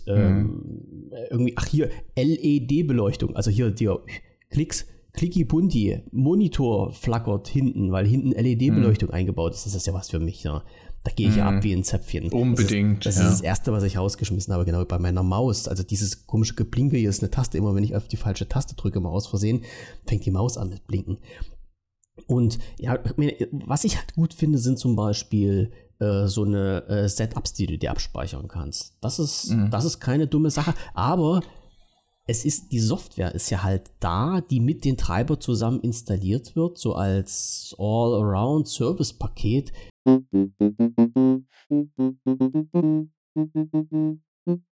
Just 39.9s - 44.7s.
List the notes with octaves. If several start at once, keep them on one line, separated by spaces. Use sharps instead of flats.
C3
G2
G#2
A#2
A#2
C3
D3
C3
C3
C3
D#3
F3
D#3
D#3
D#3
D#3
D#3
F3